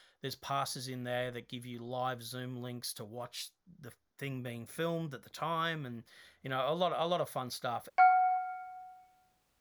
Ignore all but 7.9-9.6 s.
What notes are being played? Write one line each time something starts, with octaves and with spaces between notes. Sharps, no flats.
F#5 F6